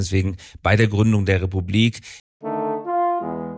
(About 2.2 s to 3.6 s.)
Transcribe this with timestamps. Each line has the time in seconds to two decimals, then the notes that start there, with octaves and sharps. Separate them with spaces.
2.42 D3 D#3 A3 D#4
2.86 F4
3.20 E2 G#3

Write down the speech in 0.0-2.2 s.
Deswegen bei der Gründung der Republik,